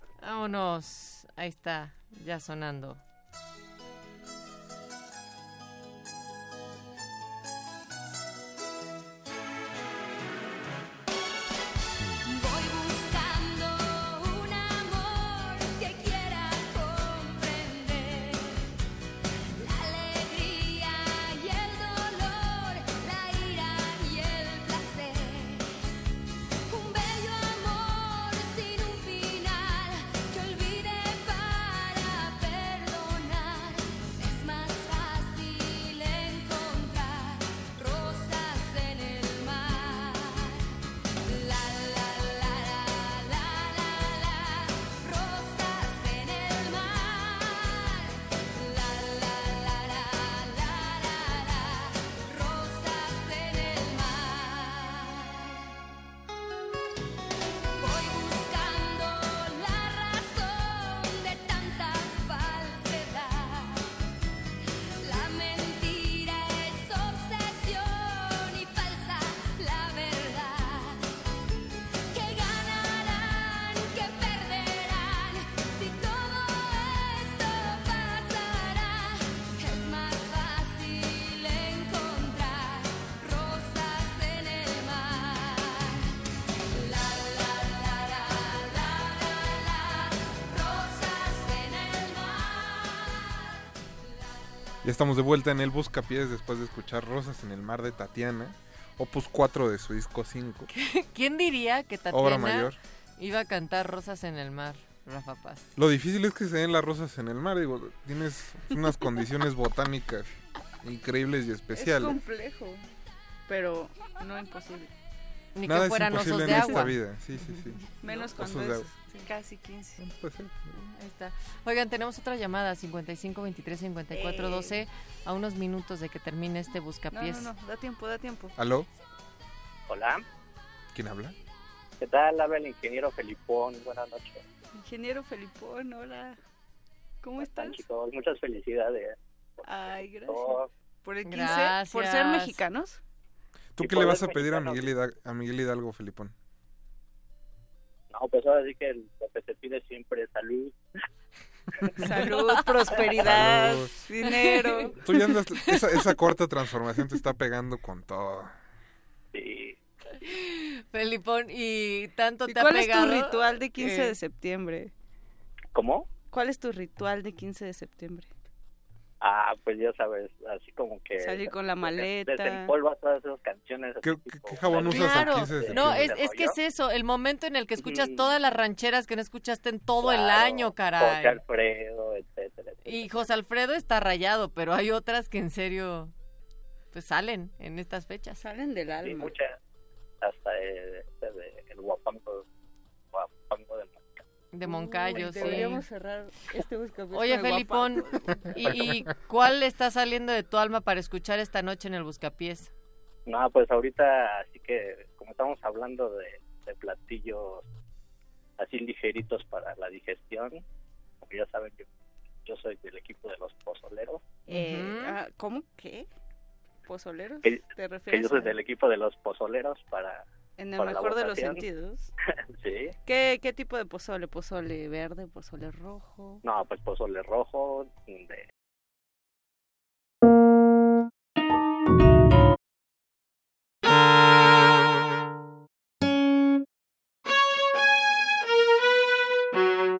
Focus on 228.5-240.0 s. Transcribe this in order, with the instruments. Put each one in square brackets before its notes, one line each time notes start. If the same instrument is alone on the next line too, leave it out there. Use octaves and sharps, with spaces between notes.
[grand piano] A#3
[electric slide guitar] D#4
[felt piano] A5 D6
[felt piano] E1 F2 C#6 [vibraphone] F#4
[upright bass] C#2 A2 [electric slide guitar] D#4 [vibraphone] F#4 E5
[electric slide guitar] D3 D#4 F4 [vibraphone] C#5 B5
[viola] D3 A#4
[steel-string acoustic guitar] C#4
[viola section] C#5
G#5
A#4
B4
F#3